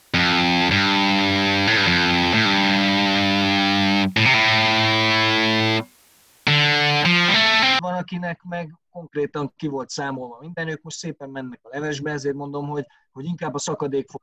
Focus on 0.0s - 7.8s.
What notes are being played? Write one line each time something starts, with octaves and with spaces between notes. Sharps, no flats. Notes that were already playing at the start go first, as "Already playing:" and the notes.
F2
G2
A2
G2
F2
A2
G2
A2
C3
A2
D3
F3
G3
A3
C4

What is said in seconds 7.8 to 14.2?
van, akinek meg konkrétan ki volt számolva minden, ők most szépen mennek a levesbe, ezért mondom, hogy, hogy inkább a szakadék fog